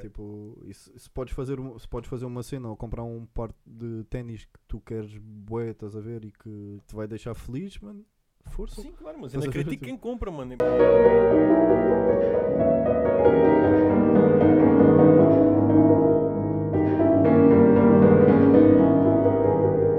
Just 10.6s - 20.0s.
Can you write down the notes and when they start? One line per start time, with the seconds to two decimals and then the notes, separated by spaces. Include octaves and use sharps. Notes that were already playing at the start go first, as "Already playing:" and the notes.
Already playing: B1 B4 D#5
10.79 A#4 C#5
10.92 A#2
11.05 G4 A#4
11.30 B1 D#4 G4
11.50 E4 G#4
11.69 A#2 G4 A#4
11.89 G#4 B4
12.08 E1 A#4 C#5
12.34 B4 D#5
12.47 D#2 C#3 E3
12.60 C#5 E5
12.86 E1 B4 D#5
13.05 A#4 C#5
13.18 G#4
13.25 D#2 C#3 E3 G4 A#4
13.43 D#4 G4
13.63 G1 B3 D#4
13.89 G3 A#3
14.03 G2 D#3
14.15 G#3 B3
14.41 G1 B3 D#4
14.60 A#3 C#4
14.79 G2 D#3 G#3 B3
14.98 B3 D#4
15.18 G#1 C#4 E4
15.37 B3 D#4
15.56 G#2 D#3 A#3 C#4
15.69 D#4
15.77 C#4 E4
15.89 A#4
15.95 G#1 E4 G#4
16.34 G#2 D#3
16.73 G1 D#4 G4
16.99 C#4 E4
17.12 G2 D#3
17.24 A#3 C#4
17.50 G1 G3 A#3
17.76 G3 A#3
17.89 G2 D#3
18.02 G#3 B3
18.20 B3
18.28 G#1 A#3 C#4
18.54 B3 D#4
18.66 G2 D#3
18.79 C#4 E4
19.05 G#1 E4 G#4
19.25 G4 A#4
19.44 G2 D#3 G#4 B4
19.63 G4 A#4